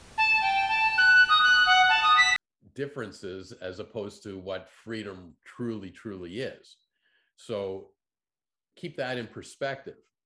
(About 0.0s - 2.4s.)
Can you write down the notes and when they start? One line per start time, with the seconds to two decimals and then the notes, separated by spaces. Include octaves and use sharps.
0.18 A5
0.42 G5
0.68 A5
0.98 F#6
1.29 D#6
1.44 F#6
1.66 F#5
1.89 A5
2.03 D#6
2.17 B6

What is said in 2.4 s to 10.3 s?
differences as opposed to what freedom truly truly is. So keep that in perspective,